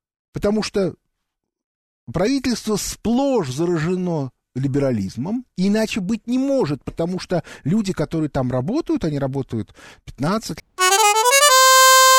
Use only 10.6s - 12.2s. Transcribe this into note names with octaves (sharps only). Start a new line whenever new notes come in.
F#4
G4
A4
G#4
A4
B4
C#5
D5
C5